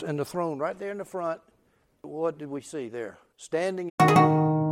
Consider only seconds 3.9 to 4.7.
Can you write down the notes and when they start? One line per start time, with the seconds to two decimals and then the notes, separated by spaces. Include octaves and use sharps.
4.00 D#3 F#4
4.08 G#4
4.16 D#3 F#4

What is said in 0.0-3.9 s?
and the throne, right there in the front, what did we see there? Standing